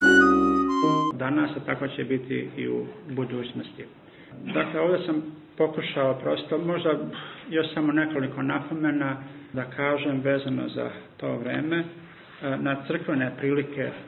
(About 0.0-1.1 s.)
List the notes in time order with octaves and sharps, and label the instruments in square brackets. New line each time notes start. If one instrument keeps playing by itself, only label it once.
[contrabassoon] C2 [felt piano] C#4 F#4 [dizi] F#6
[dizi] D#6
C6
[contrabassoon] D#3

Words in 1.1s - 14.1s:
danas, a tako će biti i u budućnosti. Dakle, ovdje sam pokušao prosto, možda još samo nekoliko napomena da kažem vezano za to vreme, e, na crkvene prilike